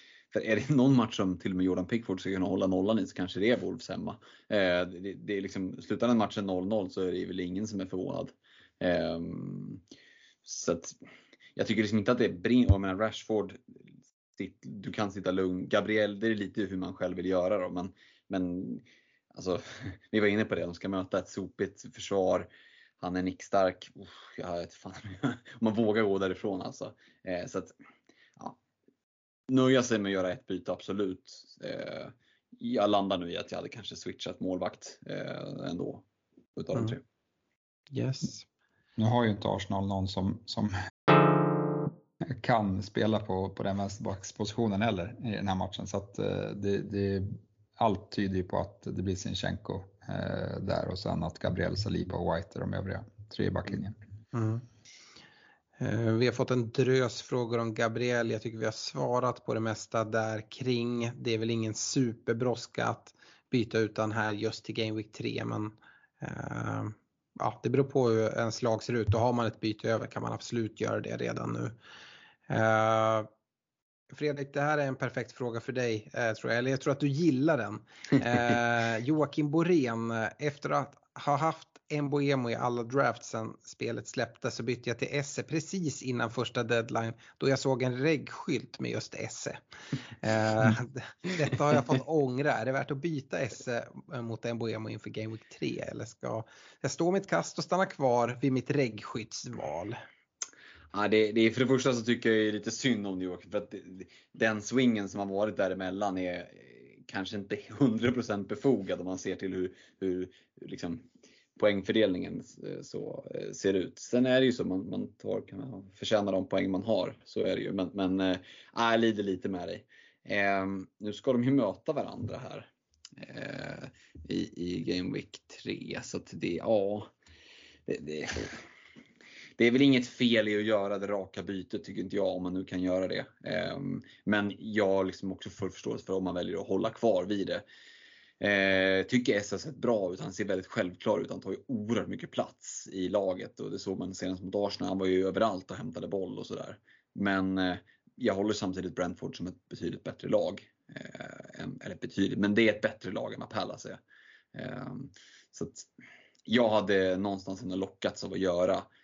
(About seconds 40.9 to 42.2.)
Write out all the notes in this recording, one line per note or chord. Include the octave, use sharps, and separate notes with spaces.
D3 F3 D#4 G#4 E5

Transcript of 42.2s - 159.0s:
kan spela på, på den vänsterbackspositionen heller i den här matchen. Så att eh, det, det, allt tyder ju på att det blir Sinchenko eh, där och sen att Gabriel Saliba och White är de övriga tre i backlinjen. Mm. Eh, vi har fått en drös frågor om Gabriel. Jag tycker vi har svarat på det mesta där kring. Det är väl ingen superbrådska att byta ut den här just till Game Week 3 men uh, ja, det beror på hur ens lag ser ut och har man ett byte över kan man absolut göra det redan nu. Uh, Fredrik, det här är en perfekt fråga för dig, eh, tror jag. eller jag tror att du gillar den. Eh, Joakim Borén, efter att ha haft Mboemo i alla drafts sen spelet släpptes så bytte jag till Esse precis innan första deadline då jag såg en reggskylt med just Esse. Eh, detta har jag fått ångra. Är det värt att byta Esse mot Mboemo inför Game Week 3 eller ska jag stå mitt kast och stanna kvar vid mitt reggskyddsval? Ja, det, det är, för det första så tycker jag lite synd om New York för att den swingen som har varit däremellan är kanske inte 100% befogad om man ser till hur, hur liksom, poängfördelningen eh, så eh, ser det ut. Sen är det ju så man, man tar, kan förtjäna de poäng man har. Så är det ju. Men, men äh, jag lider lite med dig. Äh, nu ska de ju möta varandra här äh, i, i Game Week 3. Så att det, ja. Det, det, det är väl inget fel i att göra det raka bytet tycker inte jag om man nu kan göra det. Ehm, men jag har liksom också full förståelse för om man väljer att hålla kvar vid det. Eh, tycker S har sett bra ut. Han ser väldigt självklar ut. Han tar ju oerhört mycket plats i laget och det såg man senast mot Arsenal. Han var ju överallt och hämtade boll och sådär. Men eh, jag håller samtidigt Brentford som ett betydligt bättre lag. Eh, eller betydligt, men det är ett bättre lag än vad Palace är. Eh, så att jag hade någonstans ändå lockats av att göra